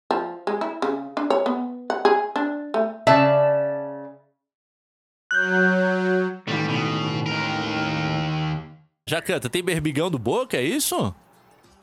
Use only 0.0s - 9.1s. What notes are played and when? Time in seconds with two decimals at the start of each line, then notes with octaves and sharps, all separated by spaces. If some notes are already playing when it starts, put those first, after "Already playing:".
0.11 F3
0.47 G#3
0.61 E4
0.82 C#3
1.17 D4
1.30 C#5
1.46 B3
1.90 F#5
2.05 G#4
2.36 D4
2.74 A3
3.07 C#3 D5 E5 A5
5.31 F#3 F#6 G6
6.47 A2 D#3 E3 G3
6.68 B2
7.26 D#2 A#4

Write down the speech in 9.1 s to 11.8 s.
já canta. Tem Berbigão do Boca, é isso?